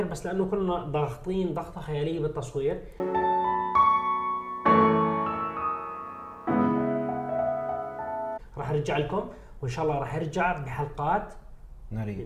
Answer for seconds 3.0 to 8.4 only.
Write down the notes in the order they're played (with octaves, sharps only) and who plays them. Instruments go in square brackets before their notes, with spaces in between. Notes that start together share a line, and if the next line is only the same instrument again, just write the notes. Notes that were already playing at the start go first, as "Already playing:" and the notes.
Already playing: [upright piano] F#3 C#4 F#4 A4
[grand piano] A5
B5
C#6
[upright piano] F#2 E3 A3 C#4 [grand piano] C#6
[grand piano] E6
D#6
[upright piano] C#3 G#3 B3 E4 [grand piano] F#5
[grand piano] E5
F#5
E5
F#5
F#5
A5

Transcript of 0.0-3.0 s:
بس لأنه كنا ضاغطين ضغطة خيالية بالتصوير،